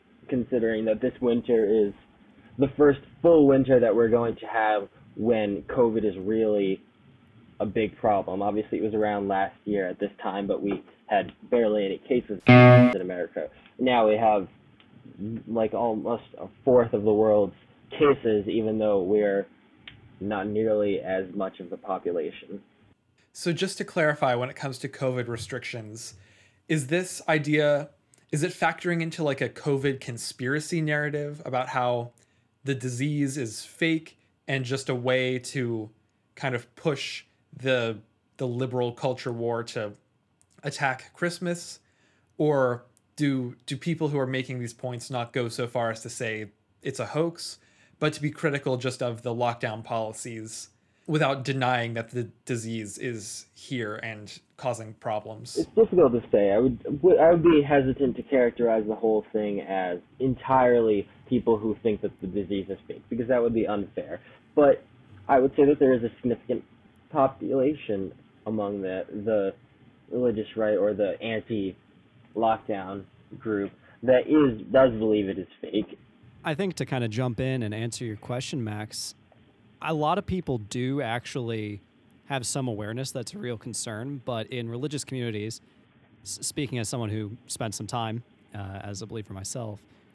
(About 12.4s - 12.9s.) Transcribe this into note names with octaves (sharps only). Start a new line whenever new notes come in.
B2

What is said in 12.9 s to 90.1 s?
in America. Now we have like almost a fourth of the world's cases, even though we're not nearly as much of the population. So, just to clarify, when it comes to COVID restrictions, is this idea is it factoring into like a COVID conspiracy narrative about how the disease is fake and just a way to kind of push the the liberal culture war to attack Christmas, or do do people who are making these points not go so far as to say it's a hoax, but to be critical just of the lockdown policies without denying that the disease is here and causing problems. It's difficult to say. I would I would be hesitant to characterize the whole thing as entirely people who think that the disease is fake because that would be unfair. But I would say that there is a significant population among the the religious right or the anti-lockdown group that is does believe it is fake. I think to kind of jump in and answer your question, Max, a lot of people do actually have some awareness that's a real concern, but in religious communities, speaking as someone who spent some time uh, as a believer myself,